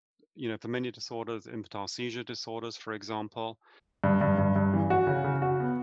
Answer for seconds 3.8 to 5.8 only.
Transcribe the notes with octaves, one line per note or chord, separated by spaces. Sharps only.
G2
G2
G2
G2
E3
F#4
C#3
C#3
F#4
B3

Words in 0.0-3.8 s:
you know, for many disorders, infantile seizure disorders, for example,